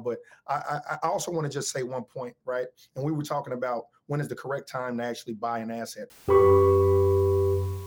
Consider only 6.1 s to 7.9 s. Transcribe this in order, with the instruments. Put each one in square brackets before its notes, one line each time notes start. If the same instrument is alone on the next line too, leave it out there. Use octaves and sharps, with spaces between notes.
[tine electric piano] F#2 G4 B4 B5 C#6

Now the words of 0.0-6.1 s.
But I, I also want to just say one point, right? And we were talking about when is the correct time to actually buy an asset,